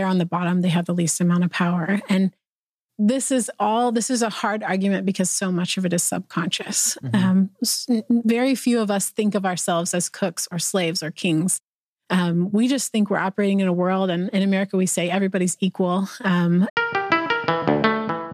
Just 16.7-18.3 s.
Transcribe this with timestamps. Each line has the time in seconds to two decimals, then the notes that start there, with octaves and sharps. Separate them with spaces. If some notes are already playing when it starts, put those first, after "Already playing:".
16.77 A#4
16.95 G4
17.12 E4
17.30 A#4
17.48 E3
17.68 D2
17.84 A3
18.09 E3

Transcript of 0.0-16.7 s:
on the bottom. They have the least amount of power. And this is all this is a hard argument because so much of it is subconscious Mhm. um, very few of us think of ourselves as cooks or slaves or kings um, we just think we're operating in a world and in america we say everybody's equal um,